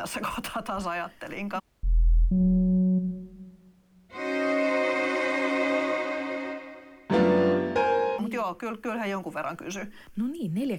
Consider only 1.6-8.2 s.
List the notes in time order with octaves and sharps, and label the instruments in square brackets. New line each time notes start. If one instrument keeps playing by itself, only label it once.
[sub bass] E1
F#3
[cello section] C#4 D#4 F#4 C5 D#5
[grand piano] F#2 G3 A3 B3 D4 F4
A#4 C5 G#5 D#7